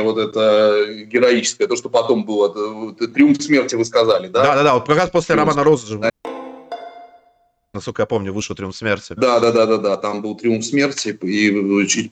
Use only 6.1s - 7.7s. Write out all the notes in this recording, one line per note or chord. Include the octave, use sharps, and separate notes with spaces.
E3 C4
F5